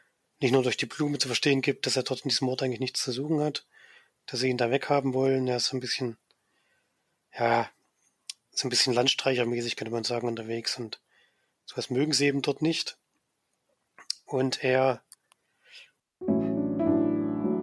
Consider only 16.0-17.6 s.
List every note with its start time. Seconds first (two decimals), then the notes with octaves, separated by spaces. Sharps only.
16.21 F#4
16.28 A1 A2 F#3 C#4 E4
16.56 D4
16.79 E4
16.86 A1 A2 F#3 D4
17.44 A2 F#3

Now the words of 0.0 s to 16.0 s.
nicht nur durch die Blume zu verstehen gibt, dass er dort in diesem Ort eigentlich nichts zu suchen hat, dass sie ihn da weghaben wollen. Er ist so ein bisschen, ja, so ein bisschen landstreichermäßig, könnte man sagen, unterwegs und sowas mögen sie eben dort nicht. Und er